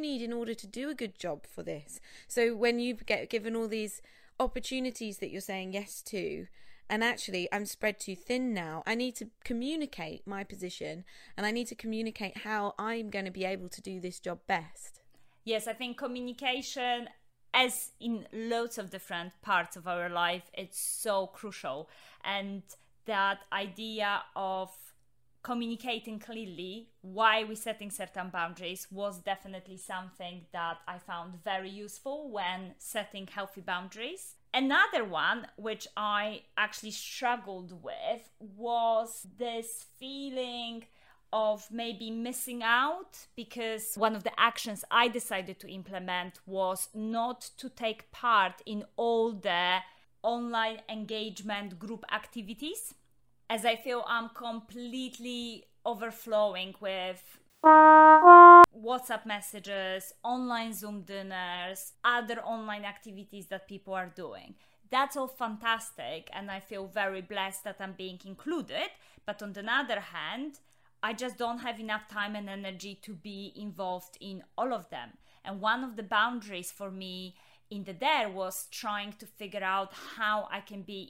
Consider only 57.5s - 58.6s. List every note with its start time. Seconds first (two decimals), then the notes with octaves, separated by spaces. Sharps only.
57.65 D#4
58.24 F4